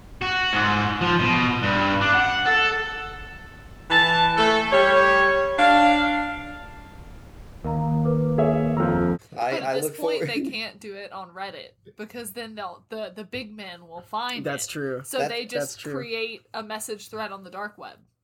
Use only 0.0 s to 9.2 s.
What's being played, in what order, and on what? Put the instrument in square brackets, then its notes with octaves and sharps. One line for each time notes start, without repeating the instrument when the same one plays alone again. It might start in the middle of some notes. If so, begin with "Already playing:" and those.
[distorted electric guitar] F#4
G#2
F3
B2
G2
D4
F#5
A4
[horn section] E3 A5
A3 A4
G3 G4 C#5
D4 F5
[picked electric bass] D#2 [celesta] A#4 F5 A#5
[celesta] A#4 B4 D6
[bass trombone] A#3 [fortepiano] G#4 C#5 E5
[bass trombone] F2 [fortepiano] F3 A#5 [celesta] E6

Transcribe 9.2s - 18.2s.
I, But I at look this point, forward. they can't do it on Reddit because then they'll the the big men will find That's it. true. So That- they just create a message thread on the dark web.